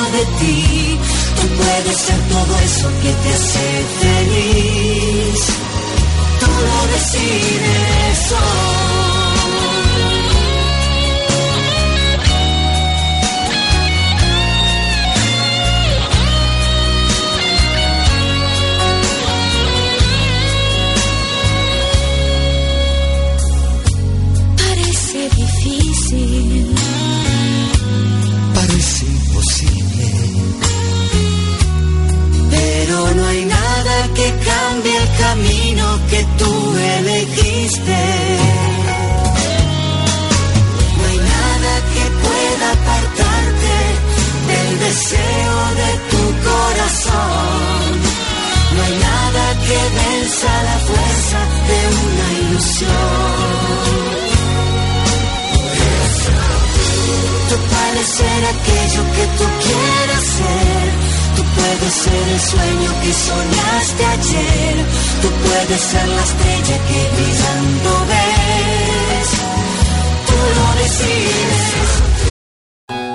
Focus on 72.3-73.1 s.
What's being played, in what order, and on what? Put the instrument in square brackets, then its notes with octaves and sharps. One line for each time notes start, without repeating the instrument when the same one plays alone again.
[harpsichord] B2 [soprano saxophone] G#5